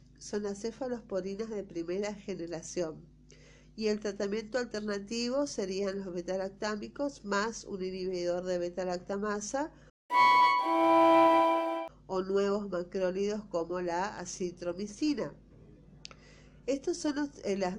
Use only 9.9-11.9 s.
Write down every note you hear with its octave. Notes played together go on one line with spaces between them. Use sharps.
B5 C#6
E4 G5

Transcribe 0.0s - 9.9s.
son las cefalosporinas de primera generación y el tratamiento alternativo serían los betalactámicos más un inhibidor de betalactamasa